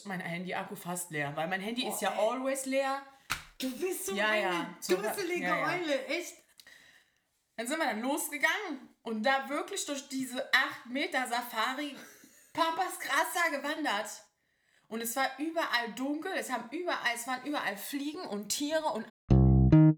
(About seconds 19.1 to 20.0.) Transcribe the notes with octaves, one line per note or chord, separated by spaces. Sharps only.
C2
D#3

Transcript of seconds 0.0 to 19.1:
mein Handy-Akku fast leer. Weil mein Handy ist ja always leer. Du bist so Ja, eine ja. So- dusselige ja, ja. Eule, echt. Dann sind wir dann losgegangen und da wirklich durch diese 8 Meter Safari Papas da gewandert. Und es war überall dunkel, es haben überall, es waren überall Fliegen und Tiere und